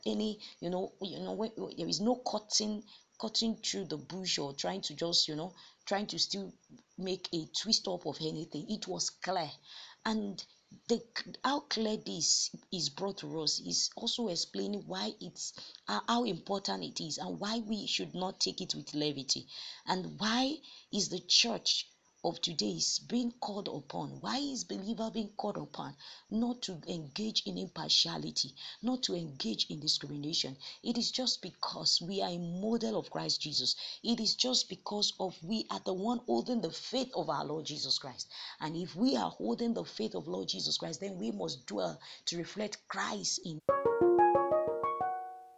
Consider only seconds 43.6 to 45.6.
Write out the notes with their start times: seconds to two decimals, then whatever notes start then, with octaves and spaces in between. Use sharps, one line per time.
43.69 C#5
43.85 A#4
44.01 F4
44.19 G#5
44.35 C#5
44.51 D#5
44.68 A#4
44.84 C#6
45.01 F#5